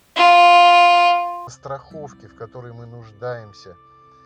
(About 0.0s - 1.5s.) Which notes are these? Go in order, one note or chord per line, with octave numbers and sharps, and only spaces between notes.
F4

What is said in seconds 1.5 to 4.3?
страховке, в которой мы нуждаемся,